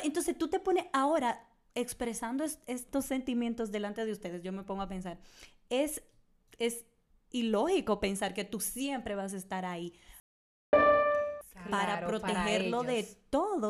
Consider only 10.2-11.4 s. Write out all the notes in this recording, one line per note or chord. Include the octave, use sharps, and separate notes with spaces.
D5